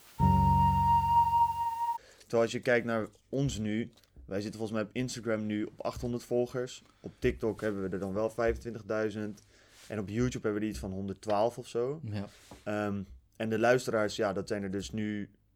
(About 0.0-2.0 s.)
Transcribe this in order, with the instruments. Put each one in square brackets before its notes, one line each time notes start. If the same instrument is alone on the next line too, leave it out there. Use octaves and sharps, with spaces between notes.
[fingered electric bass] C#2 F#2 [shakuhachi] A#5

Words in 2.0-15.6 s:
Terwijl als je kijkt naar ons nu, wij zitten volgens mij op Instagram nu op 800 volgers. Op TikTok hebben we er dan wel 25.000. En op YouTube hebben we iets van 112 of zo. Ja. Ehm, en de luisteraars, ja, dat zijn er dus nu